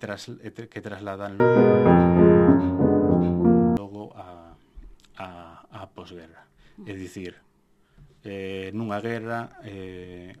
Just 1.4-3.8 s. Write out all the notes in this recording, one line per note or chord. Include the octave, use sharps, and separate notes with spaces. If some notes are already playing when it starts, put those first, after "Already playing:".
Already playing: B2 A#4
G#3 B3
F2
F3 G#3
F#2
D3 G#3 B3
F2
F3
A#3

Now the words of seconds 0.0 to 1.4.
tras, e que trasladan